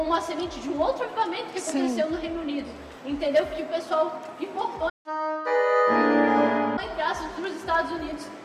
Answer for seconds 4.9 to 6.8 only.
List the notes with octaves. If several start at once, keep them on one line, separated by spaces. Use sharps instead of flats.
D#4
G#4 B4 D5 D#5
A2 A#3 D4 G#5
E4 G#4